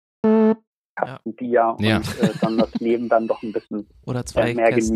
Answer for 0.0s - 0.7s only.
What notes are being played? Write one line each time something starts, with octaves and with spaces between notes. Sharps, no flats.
A3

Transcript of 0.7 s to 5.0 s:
Kasten Bier und Ja. äh, dann das Leben dann doch ein bisschen Oder zwei äh, mehr Kästen.